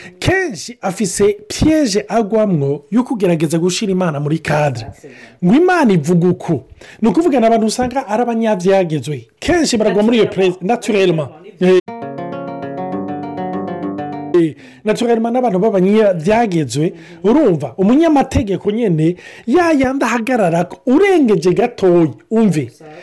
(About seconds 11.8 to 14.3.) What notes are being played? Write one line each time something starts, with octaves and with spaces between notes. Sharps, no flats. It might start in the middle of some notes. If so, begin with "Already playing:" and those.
A#3
C#3
F3
C#4
A#3
C#3
F#3
G2
D3
A#3
F#3
G2
F3
G2
D3
A#3